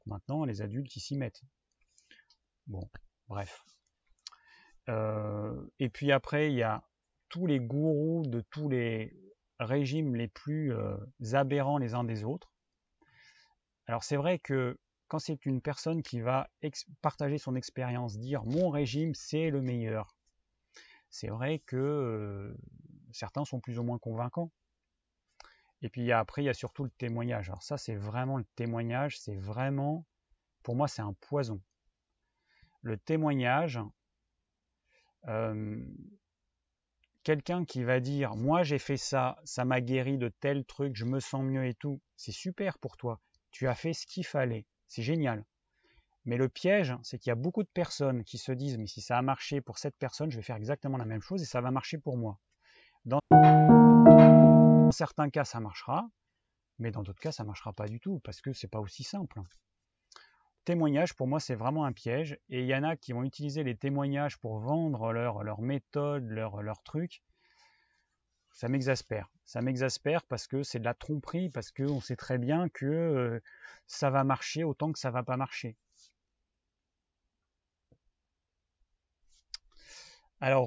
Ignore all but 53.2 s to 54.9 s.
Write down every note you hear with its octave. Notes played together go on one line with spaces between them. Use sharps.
D#3 F#5
A#3
D#3 E5
A#3